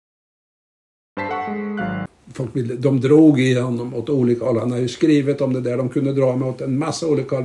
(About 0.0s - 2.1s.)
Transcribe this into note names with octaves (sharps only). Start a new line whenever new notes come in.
G2 C5 A5 B6 C7
A4 F#5 C#6
G#3
G#1 F#3 F5 F#6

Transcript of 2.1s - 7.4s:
Folk ville, de drog i honom åt olika håll. Han har ju skrivit om det där. De kunde dra mig åt en massa olika håll.